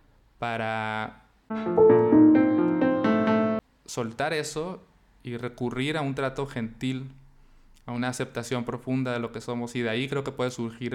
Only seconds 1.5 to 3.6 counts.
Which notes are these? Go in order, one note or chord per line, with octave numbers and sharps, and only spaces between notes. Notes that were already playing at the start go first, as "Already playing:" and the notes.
Already playing: A3
F3
A4
A#2
A#2 D#4
C4
F3
C4
A3
A3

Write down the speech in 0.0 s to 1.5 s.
para